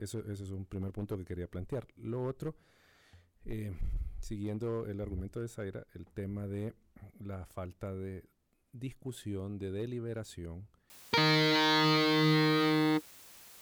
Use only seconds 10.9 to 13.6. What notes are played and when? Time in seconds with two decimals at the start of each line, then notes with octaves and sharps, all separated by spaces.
11.14 D#4 A#4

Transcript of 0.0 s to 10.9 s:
Eso, eso es un primer punto que quería plantear. Lo otro eh, siguiendo el argumento de Zaira, el tema de la falta de discusión, de deliberación